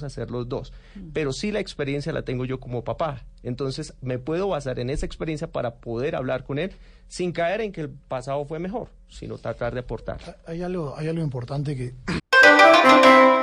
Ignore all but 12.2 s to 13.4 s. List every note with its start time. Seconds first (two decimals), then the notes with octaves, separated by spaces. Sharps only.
12.33 C5
12.43 D4 G4 B4
12.59 G4
12.64 E4
12.74 F4
12.84 C4
12.89 D4
13.03 C4 E4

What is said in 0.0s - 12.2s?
hacer los dos. Pero sí la experiencia la tengo yo como papá. Entonces me puedo basar en esa experiencia para poder hablar con él sin caer en que el pasado fue mejor, sino tratar de aportar. Hay algo, hay algo importante que,